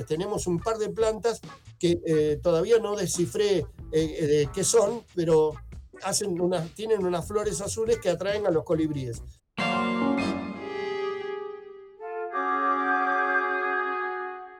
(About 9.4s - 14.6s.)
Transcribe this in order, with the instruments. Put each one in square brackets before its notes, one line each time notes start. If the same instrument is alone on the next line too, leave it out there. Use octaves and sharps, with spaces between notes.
[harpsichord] F#3 D4 [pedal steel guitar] A#3 C5 F5
[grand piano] C6
C#4
[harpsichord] F#2 G3 E4 [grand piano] C7 D#7
[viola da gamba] G4 G#4
[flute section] F4 A4
[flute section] C#4 D6 G6 [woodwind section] F#4 G#4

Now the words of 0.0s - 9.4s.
Tenemos un par de plantas que eh, todavía no descifré eh, qué son, pero hacen unas, tienen unas flores azules que atraen a los colibríes.